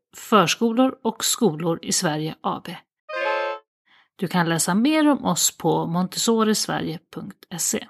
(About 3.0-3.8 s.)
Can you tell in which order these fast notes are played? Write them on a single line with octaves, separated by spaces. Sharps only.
D#5 C5 F4 C#5 A4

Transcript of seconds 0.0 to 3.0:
Förskolor och skolor i Sverige AB.